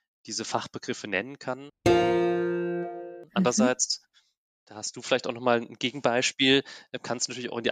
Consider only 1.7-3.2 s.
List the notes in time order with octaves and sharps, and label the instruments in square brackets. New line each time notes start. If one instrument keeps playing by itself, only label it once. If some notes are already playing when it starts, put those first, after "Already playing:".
[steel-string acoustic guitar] F3 [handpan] F4 A#4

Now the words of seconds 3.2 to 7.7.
Mhm. Andererseits, da hast du vielleicht auch nochmal ein Gegenbeispiel, äh, kann es natürlich auch in die